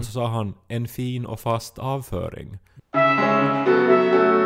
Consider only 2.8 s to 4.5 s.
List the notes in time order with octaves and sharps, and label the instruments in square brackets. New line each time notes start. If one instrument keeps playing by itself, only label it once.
[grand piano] C#3 [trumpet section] E5
[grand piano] G#3 C#4
C#3
F#3 B3 F#4 A4
[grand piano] F#3 [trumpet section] E5
[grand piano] A3 C#4 F#4 A4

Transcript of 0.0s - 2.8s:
Och så sa han en fin och fast avföring.